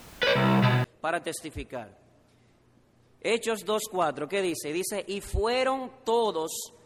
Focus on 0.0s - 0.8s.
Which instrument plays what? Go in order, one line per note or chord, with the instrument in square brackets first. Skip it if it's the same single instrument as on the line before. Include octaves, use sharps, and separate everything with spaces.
[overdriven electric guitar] B4 C#5
C2
B2